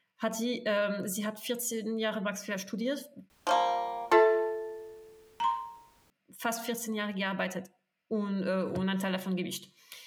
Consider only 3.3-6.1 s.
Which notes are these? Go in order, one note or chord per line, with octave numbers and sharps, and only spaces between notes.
F3 G3 A#3
F4 A4 E5 A5
A#5 C6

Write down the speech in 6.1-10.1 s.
fast 14 Jahre gearbeitet und, äh, und einen Teil davon gewischt.